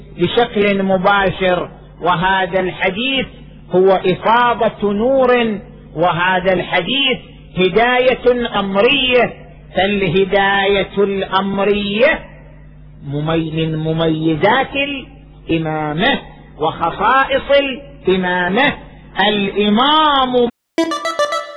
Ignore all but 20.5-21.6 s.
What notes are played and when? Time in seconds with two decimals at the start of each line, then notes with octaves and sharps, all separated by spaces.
20.78 E4
20.91 D5
21.05 E5
21.19 D5
21.32 E5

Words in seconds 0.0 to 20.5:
بشكل مباشر. وهذا الحديث هو إفاضة نور وهذا الحديث هداية أمرية. فالهداية الأمرية من مميزات الامامه وخصائص الإمامة. الإمام